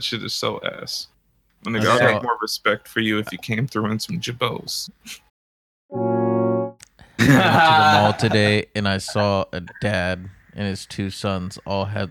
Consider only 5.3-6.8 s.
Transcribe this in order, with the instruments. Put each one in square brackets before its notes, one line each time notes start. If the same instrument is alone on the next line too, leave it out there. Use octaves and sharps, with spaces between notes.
[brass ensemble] A#2 F#3 C#4